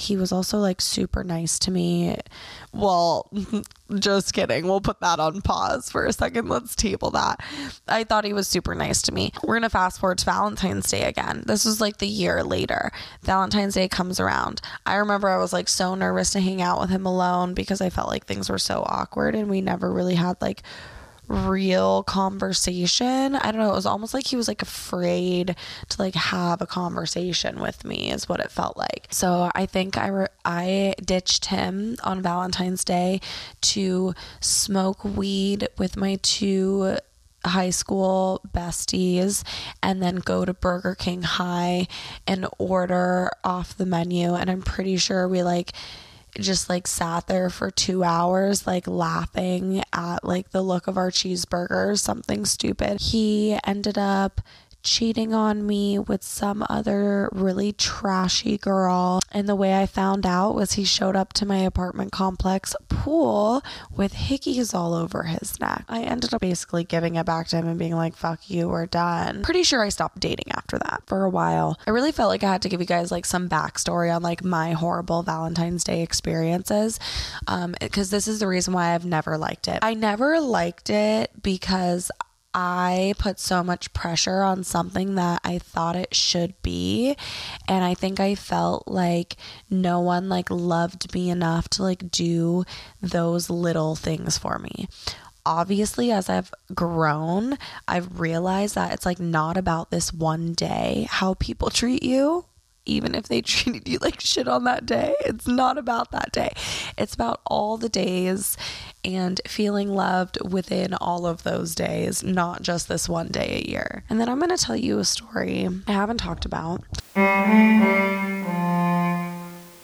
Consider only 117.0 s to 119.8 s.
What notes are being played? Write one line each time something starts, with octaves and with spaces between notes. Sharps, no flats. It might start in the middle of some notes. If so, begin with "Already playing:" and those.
G3
A3
G3
F3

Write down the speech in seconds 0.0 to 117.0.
He was also like super nice to me. Well, just kidding. We'll put that on pause for a second. Let's table that. I thought he was super nice to me. We're going to fast forward to Valentine's Day again. This was like the year later. Valentine's Day comes around. I remember I was like so nervous to hang out with him alone because I felt like things were so awkward and we never really had like real conversation. I don't know, it was almost like he was like afraid to like have a conversation with me is what it felt like. So I think I re- I ditched him on Valentine's Day to smoke weed with my two high school besties and then go to Burger King High and order off the menu and I'm pretty sure we like just like sat there for two hours, like laughing at like the look of our cheeseburgers, something stupid. He ended up cheating on me with some other really trashy girl. And the way I found out was he showed up to my apartment complex pool with hickeys all over his neck. I ended up basically giving it back to him and being like, fuck you, we're done. Pretty sure I stopped dating after that for a while. I really felt like I had to give you guys like some backstory on like my horrible Valentine's Day experiences. Um, because this is the reason why I've never liked it. I never liked it because I put so much pressure on something that I thought it should be and I think I felt like no one like loved me enough to like do those little things for me. Obviously, as I've grown, I've realized that it's like not about this one day how people treat you even if they treated you like shit on that day. It's not about that day. It's about all the days and feeling loved within all of those days, not just this one day a year. And then I'm going to tell you a story I haven't talked about.